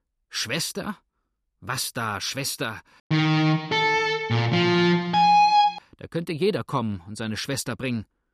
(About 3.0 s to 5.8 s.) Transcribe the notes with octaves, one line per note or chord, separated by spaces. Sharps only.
D#3
A4
A#2
F3
G#5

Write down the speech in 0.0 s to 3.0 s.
Schwester? Was da, Schwester?